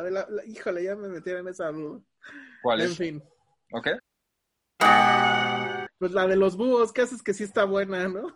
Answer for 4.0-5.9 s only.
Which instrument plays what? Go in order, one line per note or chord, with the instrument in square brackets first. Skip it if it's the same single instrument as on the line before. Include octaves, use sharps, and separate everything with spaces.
[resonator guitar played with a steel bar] G#2 B2 [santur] G4 [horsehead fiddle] F#5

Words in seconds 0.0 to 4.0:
De la, la- híjole, ya me metieron en esa duda. ¿Cuál En es? fin, ¿Ok?